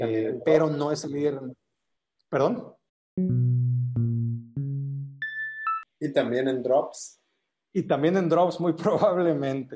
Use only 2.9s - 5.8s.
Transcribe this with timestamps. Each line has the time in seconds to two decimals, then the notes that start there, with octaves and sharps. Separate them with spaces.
3.18 F#3
3.29 B2
3.96 A#2
4.57 C#3
5.22 A6
5.67 E6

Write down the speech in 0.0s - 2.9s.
pero no es el líder. ¿Perdón?